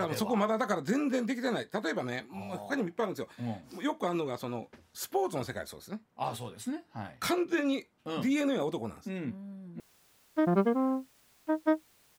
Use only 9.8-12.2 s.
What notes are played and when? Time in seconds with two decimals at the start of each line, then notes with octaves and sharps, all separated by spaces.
10.37 D#4
10.47 F3
10.56 G3
10.66 A#3
10.74 C4
11.48 D#4
11.67 D#4